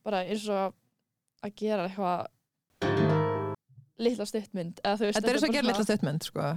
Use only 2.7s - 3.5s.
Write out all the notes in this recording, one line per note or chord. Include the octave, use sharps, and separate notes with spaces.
C#2 G#2 D3 F3 A3 G4
D#3 G3 A3
E4 A#4
G4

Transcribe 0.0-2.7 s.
bara eins og að gera eitthvað